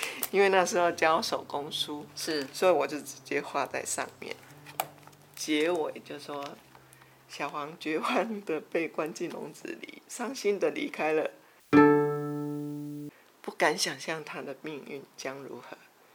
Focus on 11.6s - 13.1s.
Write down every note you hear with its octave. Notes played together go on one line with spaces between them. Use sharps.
D3 A4